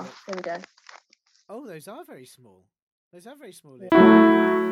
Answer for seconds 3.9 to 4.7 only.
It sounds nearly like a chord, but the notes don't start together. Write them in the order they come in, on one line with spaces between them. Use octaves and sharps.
E4 F#4 F#3 A3